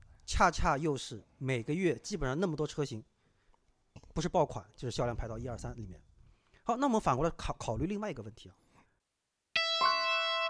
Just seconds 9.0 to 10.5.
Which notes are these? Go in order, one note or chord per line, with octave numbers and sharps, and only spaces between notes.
E5
C6 C#6 F#6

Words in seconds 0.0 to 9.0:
恰恰又是每个月基本上那么多车型，不是爆款就是销量排到一二三里面。好，那我们反过来考考虑另外一个问题啊。